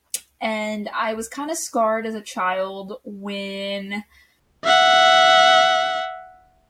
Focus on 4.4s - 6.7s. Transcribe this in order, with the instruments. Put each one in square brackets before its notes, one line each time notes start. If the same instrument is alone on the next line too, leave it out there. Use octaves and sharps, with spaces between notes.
[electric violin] E5 F#5